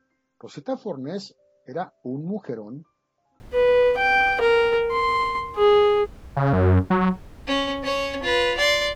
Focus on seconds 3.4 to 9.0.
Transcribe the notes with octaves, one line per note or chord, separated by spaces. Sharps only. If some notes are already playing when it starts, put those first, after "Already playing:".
B4
G5
A#4
C6
G#4
C#3
F#2
F#3
C#4
C#4 C#5
F4 B4
D5 C6